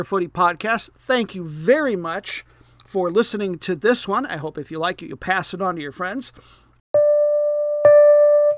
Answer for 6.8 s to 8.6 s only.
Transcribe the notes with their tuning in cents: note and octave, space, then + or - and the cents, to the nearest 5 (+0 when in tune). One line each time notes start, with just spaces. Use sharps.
D5 +10
D5 +5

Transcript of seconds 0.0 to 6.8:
footy podcasts. Thank you very much for listening to this one. I hope if you like it, you pass it on to your friends.